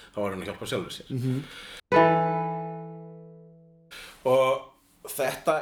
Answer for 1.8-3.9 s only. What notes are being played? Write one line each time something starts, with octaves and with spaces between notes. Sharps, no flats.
E3 A4 B4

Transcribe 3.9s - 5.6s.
og þetta